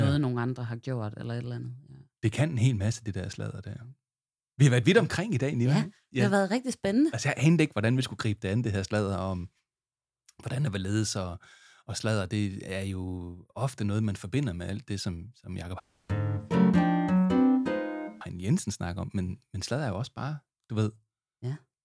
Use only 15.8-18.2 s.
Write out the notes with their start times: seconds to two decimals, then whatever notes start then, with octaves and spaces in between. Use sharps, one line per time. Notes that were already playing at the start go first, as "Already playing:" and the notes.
16.09 G#2 D3
16.51 C#3 F#3 G3 A3 E4 A#4
16.73 F3 D4 D#4 G5
17.08 F#3
17.30 C4 D4 F#4 B4
17.65 G#3 D#4 F4 B4 C5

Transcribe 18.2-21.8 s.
Hein Jensen snakker om, men, men slader er jo også bare, du ved, Ja.